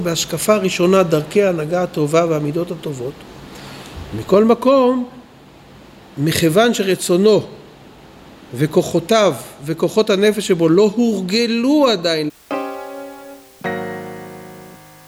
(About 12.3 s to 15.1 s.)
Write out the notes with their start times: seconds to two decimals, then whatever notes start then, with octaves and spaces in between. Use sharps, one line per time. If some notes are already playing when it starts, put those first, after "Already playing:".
12.51 C#4 G4 C5 D#5
13.64 G#1 F#3 A#3 A#6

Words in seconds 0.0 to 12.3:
בהשקפה ראשונה דרכי ההנהגה הטובה והמידות הטובות. מכל מקום, מכיוון שרצונו וכוחותיו וכוחות הנפש שבו לא הורגלו עדיין